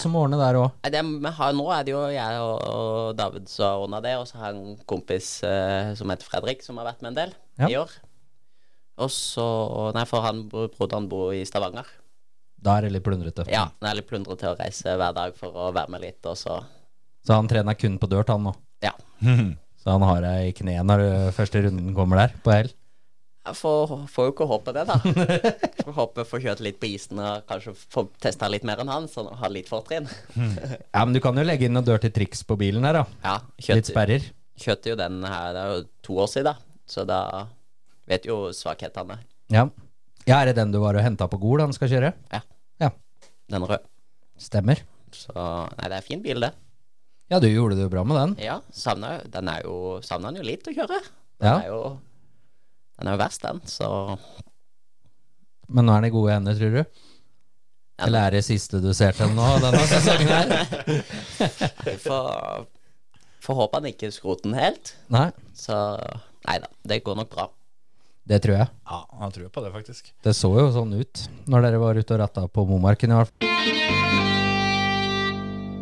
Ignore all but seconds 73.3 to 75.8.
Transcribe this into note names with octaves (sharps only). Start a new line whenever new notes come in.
A3 F4
D#4
A3
D#4
G1 F4
F4
G2
G4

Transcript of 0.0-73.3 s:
som ordner der òg? Nå er det jo jeg og, og David som har ordna det, og så har jeg en kompis eh, som heter Fredrik, som har vært med en del Ja. i år. Og så Nei, for han broderen bor i Stavanger. Da er det litt plundrete. Ja, det er litt plundrete å reise hver dag for å være med litt, og så Så han trener kun på dørt, han nå. Ja. Så han har deg i kneet når første runden kommer der, på hell. Får, jo ikke håpe det, da. Får håpe får kjørt litt på isen og kanskje få testa litt mer enn han, så har litt fortrinn. Ja, men du kan jo legge inn noe dirty triks på bilen her, da. Ja, Litt sperrer. kjørte jo den her Det er jo to år siden, så da vet jo svakhetene. Ja. ja, er det den du var og henta på Gol han skal kjøre? Ja. Ja, Den rød. stemmer. Så Nei, det er fin bil, det. Ja, du gjorde det jo bra med den. Ja, savner, jo- den er jo Savner den jo litt å kjøre. Den Ja. er jo Den er jo verst, den, så Men nå er den i gode hender, tror du? Eller er det siste du ser til den nå, denne sesongen her? får håpe han ikke skroter den helt. Nei, Så Nei da, det går nok bra. det tror jeg. Ja, han tror på det, faktisk. Det så jo sånn ut når dere var ute og ratta på Momarken, i hvert